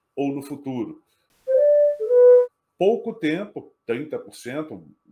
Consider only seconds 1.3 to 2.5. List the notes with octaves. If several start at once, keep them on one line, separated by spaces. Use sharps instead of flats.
C5
D5
A4
B4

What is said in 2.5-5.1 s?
Pouco tempo, 30%,